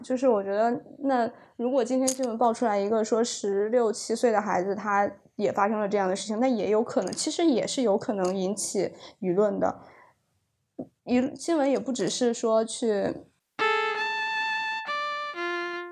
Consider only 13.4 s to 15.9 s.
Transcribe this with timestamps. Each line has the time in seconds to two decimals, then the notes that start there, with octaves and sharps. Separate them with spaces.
13.59 G#4 A4
13.97 A5
14.87 D5
15.36 F4